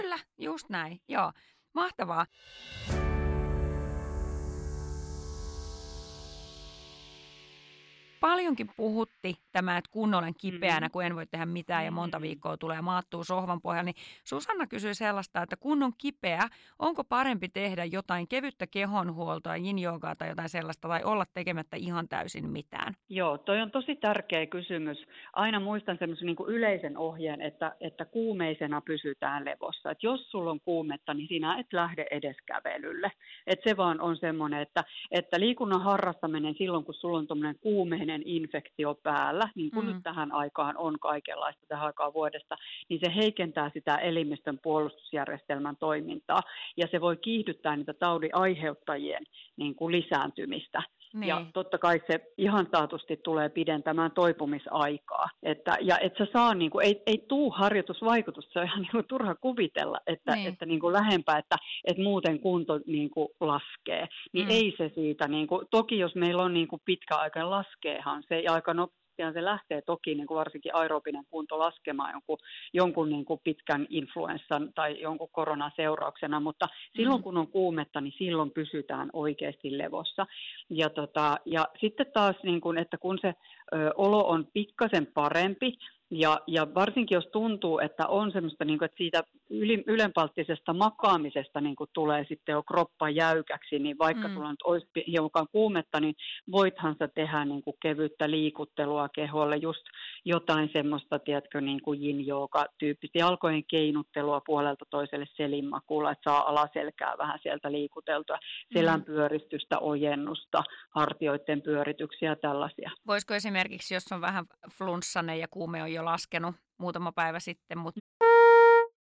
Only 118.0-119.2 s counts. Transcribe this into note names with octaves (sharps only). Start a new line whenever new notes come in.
A#4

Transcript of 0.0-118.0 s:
Kyllä, just näin. Joo, mahtavaa. Paljonkin puhutti tämä, että kun olen kipeänä, mm. kun en voi tehdä mitään ja monta mm. viikkoa tulee maattuu sohvan pohjalla, niin Susanna kysyi sellaista, että kun on kipeä, onko parempi tehdä jotain kevyttä kehonhuoltoa, yin tai jotain sellaista, tai olla tekemättä ihan täysin mitään? Joo, toi on tosi tärkeä kysymys. Aina muistan semmoisen niin yleisen ohjeen, että, että kuumeisena pysytään levossa. Et jos sulla on kuumetta, niin sinä et lähde edes kävelylle. Et se vaan on semmoinen, että, että liikunnan harrastaminen silloin, kun sulla on tuommoinen kuumeinen krooninen infektio päällä, niin kuin mm. nyt tähän aikaan on kaikenlaista tähän aikaan vuodesta, niin se heikentää sitä elimistön puolustusjärjestelmän toimintaa ja se voi kiihdyttää niitä taudin aiheuttajien niin kuin lisääntymistä. Niin. Ja totta kai se ihan taatusti tulee pidentämään toipumisaikaa. Että, ja et sä saa, niin kuin, ei, ei tuu harjoitusvaikutusta, se on ihan niin kuin, turha kuvitella, että, niin. että niin kuin lähempää, että, että muuten kunto niin kuin, laskee. Niin mm. ei se siitä, niin kuin, toki jos meillä on niin kuin, pitkä aika, laskeehan se ja aika no, pian se lähtee toki niin kuin varsinkin aerobinen kunto laskemaan jonkun, jonkun niin kuin pitkän influenssan tai jonkun koronan seurauksena, mutta silloin mm. kun on kuumetta, niin silloin pysytään oikeasti levossa. Ja, tota, ja sitten taas, niin kuin, että kun se ö, olo on pikkasen parempi, ja, ja varsinkin jos tuntuu, että on semmoista, niin kuin, että siitä yli, ylenpalttisesta makaamisesta niin kuin tulee sitten jo kroppa jäykäksi, niin vaikka mm. sulla nyt olisi hiukan kuumetta, niin voithan sä tehdä niin kuin kevyttä liikuttelua keholle, just jotain semmoista, tiedätkö, niin kuin yin tyyppistä jalkojen keinuttelua puolelta toiselle selinmakuulla, että saa alaselkää vähän sieltä liikuteltua, selän mm. pyöristystä, ojennusta, hartioiden pyörityksiä, tällaisia. Voisiko esimerkiksi, jos on vähän flunssainen ja kuume on jo laskenut muutama päivä sitten, mutta